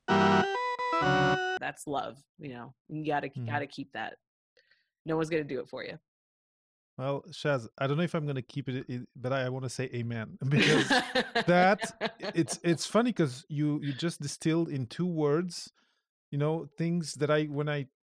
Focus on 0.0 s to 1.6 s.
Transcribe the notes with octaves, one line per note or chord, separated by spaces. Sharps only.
G2 E3 G3 A#3 F#4
F#4
F#4
G4
B4
B4
E4
D2 C#3 F#3 F#4